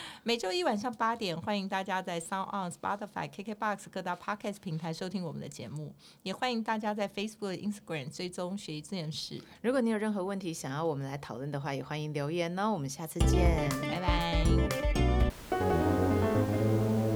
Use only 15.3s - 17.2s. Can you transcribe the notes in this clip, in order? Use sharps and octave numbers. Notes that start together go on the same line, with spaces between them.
F#4
F#2 G#4
E2 F#4
D#4
F#2 C4
F#2
G#3
A3
G#2 C4
G#2
G#3
A2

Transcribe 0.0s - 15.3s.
每周一晚上八点，欢迎大家在 Sound On、Spotify、KKBox 各大 Podcast 平台收听我们的节目，也欢迎大家在 Facebook、Instagram 追踪学习这件事。如果你有任何问题想要我们来讨论的话，也欢迎留言哦。我们下次见，拜拜。